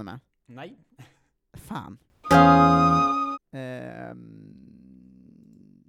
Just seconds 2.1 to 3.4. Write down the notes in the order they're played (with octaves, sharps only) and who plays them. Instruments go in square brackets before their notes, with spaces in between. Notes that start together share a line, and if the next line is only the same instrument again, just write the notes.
[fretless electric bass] E2 [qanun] C#4 [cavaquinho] G#4 C5 F5 [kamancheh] D#6